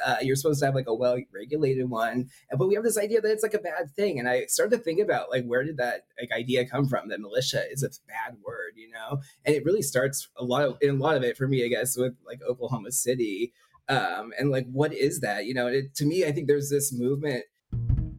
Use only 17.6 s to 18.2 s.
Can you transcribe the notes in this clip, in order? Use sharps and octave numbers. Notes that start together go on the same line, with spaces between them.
A#2
C#3
D#3